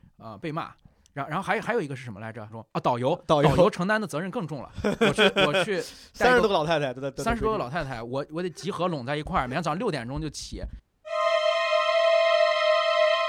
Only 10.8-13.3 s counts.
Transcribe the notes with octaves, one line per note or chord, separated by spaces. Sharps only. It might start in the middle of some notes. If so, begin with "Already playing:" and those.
D#5 E5 C6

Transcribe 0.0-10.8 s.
呃被骂。然然后还有还有一个是什么来着？说啊， 导游导游承担的责任更重了。我去我去三十多个老太太三十多个老太太，我我得集合拢在一块儿，每天早上六点钟就起，